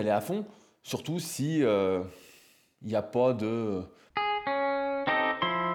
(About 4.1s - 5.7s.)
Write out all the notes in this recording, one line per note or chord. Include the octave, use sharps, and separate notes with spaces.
G#4
C#4
C4 D#4 G4 A4 D#5
F3 E4 C6